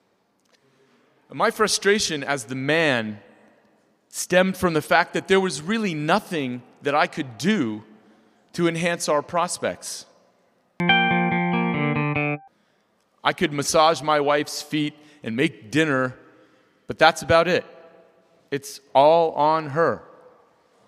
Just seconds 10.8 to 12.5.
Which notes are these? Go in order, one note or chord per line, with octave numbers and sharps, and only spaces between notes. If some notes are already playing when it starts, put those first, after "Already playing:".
Already playing: F3
A#3 G5
F3
F3
A#3
D3
D3
D3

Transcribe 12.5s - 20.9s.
I could massage my wife's feet and make dinner, but that's about it. It's all on her.